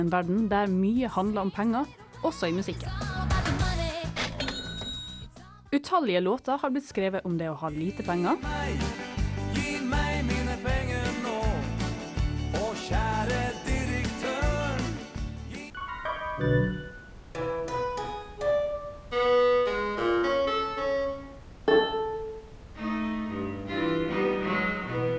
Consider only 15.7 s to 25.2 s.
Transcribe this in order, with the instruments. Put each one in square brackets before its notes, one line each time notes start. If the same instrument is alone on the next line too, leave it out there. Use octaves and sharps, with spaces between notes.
[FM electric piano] C#6 F#6
B5 C6 F6 A#6
D#5 B5 C#6 D6 G6 G#6
B1 D3 F#3 B4 F#6 A6
F#6
[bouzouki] E3
B4
G#4
D5
[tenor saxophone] B3
G#3
A#2
C#4
A4
C#4
[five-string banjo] A4
[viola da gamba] A3 D#4
G2
E3 F4 G4
G3 B3 D#4
F#3 G#3
B2 E3 B3